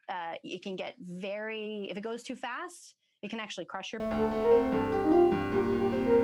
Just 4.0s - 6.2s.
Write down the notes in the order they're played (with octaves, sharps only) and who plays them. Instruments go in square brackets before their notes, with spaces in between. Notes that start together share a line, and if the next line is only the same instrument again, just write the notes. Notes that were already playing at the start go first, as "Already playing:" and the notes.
Already playing: [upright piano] A3
D2
[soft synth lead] A4
[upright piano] A3
[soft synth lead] A4
A#4
[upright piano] C4
[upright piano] G2 [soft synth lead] A4
[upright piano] G4
[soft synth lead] D#4
[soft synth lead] F4 [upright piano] G4
[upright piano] G2
[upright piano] A#2 [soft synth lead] G4
[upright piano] A#2
[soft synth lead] G4
[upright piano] C4
[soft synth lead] A#4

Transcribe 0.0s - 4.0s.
Uh, it can get very if it goes too fast, it can actually crush your